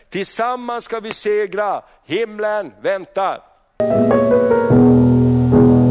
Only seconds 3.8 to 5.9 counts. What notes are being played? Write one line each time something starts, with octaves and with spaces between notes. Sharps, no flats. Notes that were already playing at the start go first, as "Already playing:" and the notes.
Already playing: A#2 G4 G#4 D#5
A#2 G#3 B3 E5
C#5
B4
A#4
E1 E2 B2 G#3
E1 E2 B2 G#3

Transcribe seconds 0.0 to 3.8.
Tillsammans ska vi segra, himlen väntar.